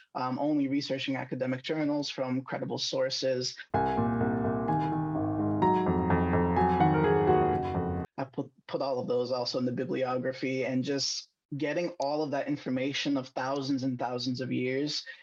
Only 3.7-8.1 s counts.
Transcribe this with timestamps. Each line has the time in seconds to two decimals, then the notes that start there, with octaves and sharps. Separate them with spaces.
3.74 C2 G#5
3.97 A#2
4.20 C2
4.44 C2
4.68 D#3 G#5
4.92 D#3
5.15 G#1
5.38 G#2
5.62 F#3 A#5
5.86 F2
6.10 F2
6.33 F2
6.56 F#3 G#5
6.80 D#3 F#5
6.94 A#4
7.04 D#3 G#4
7.27 D#2 F#4
7.51 F#1
7.75 F2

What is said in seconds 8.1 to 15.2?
I put put all of those also in the bibliography and just getting all of that information of thousands and thousands of years